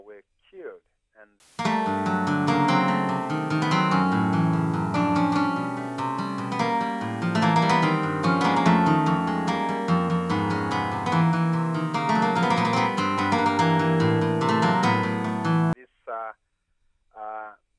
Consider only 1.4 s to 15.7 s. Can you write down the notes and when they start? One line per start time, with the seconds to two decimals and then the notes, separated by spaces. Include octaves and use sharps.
1.59 A#3
1.64 G3 A3
1.86 G2
2.06 F#3
2.27 D3
2.47 C#3 A#3
2.68 F#3 C4
2.88 A3
3.09 C3
3.30 D#3
3.50 D#3
3.62 B3
3.71 F#3 C4
3.91 F#2 C#4
4.12 A2
4.33 E3
4.53 C#3
4.73 F#2
4.94 F2 D4
5.15 F3 C#4
5.32 G3 C#4 D4
5.56 B2
5.77 A3
5.98 C3
6.18 G3
6.38 B2
6.52 B3
6.59 G3 A#3
6.81 G3
7.01 A2
7.22 F3
7.35 A3
7.42 E3 A#3
7.56 A#3
7.62 G3
7.69 B3
7.82 D#3 C4
8.03 G2
8.23 F3 C#4
8.41 G#3 A#3 B3
8.56 A#3
8.66 F2 A3
8.86 D#3
9.06 F2
9.27 G#3
9.47 G3 A#3
9.69 G3
9.88 F2
10.10 F2
10.30 G#2 B3
10.50 G#3 C#4
10.71 C3 B3
10.92 C3
11.06 B3
11.12 E3 A#3
11.33 E3
11.53 C3
11.74 D#3
11.94 C#3 A#3
12.09 A3
12.15 F#3
12.22 A#3
12.35 F3 A#3
12.43 B3
12.50 A#3
12.56 A#2 B3
12.65 A#3
12.73 G3 B3 C4
12.97 G2 C4
13.18 G2 B3
13.32 A#3
13.38 G2
13.46 A#3
13.59 E3 A#3
13.79 E3
14.00 A2
14.21 A2
14.41 C3
14.49 A3
14.62 F#3 A#3
14.83 A2 B3
15.03 A2
15.24 A3
15.45 E3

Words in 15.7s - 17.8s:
these are uh,